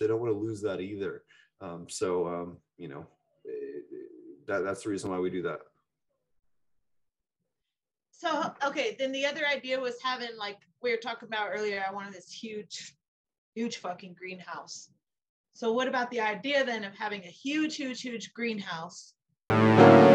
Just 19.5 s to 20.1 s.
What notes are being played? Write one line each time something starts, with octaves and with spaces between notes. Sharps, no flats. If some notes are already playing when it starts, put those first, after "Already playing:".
Already playing: A2 D#3 G3 A#3
D3 F#3 A#3 C#4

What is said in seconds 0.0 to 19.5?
They don't want to lose that either. Um, so, um, you know, eh, that, that's the reason why we do that. So, okay, then the other idea was having, like we were talking about earlier, I wanted this huge, huge fucking greenhouse so what about the idea then of having a huge, huge, huge greenhouse